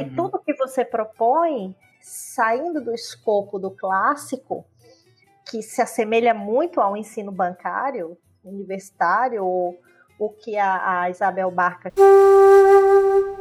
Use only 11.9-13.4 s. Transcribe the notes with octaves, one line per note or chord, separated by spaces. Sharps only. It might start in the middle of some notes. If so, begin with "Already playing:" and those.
G4